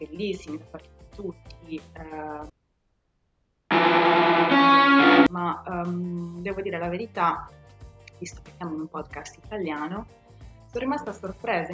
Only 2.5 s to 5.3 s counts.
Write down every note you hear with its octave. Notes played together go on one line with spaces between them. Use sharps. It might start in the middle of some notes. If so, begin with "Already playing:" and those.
E3 F3
C#4
D3 F4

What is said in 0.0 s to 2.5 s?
bellissimi da parte di tutti, uh,